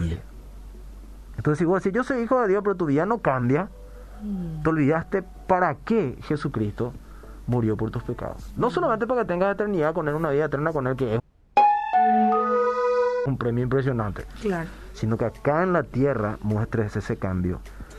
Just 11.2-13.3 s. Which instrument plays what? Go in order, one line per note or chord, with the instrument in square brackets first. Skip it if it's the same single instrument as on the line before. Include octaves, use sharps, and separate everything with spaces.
[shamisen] G#5 [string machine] A5
[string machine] A3 [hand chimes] F#5
[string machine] B4 [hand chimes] D#6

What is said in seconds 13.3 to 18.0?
un premio impresionante, Claro. sino que acá en la tierra muestres ese cambio